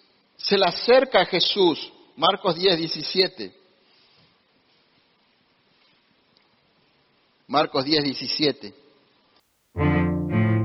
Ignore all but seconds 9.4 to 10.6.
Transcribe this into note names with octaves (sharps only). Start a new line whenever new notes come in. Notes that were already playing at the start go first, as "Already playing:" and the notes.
F2 D3 F3
A2 F3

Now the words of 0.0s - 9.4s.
se le acerca a Jesús. Marcos 10, 17. Marcos 10, 17.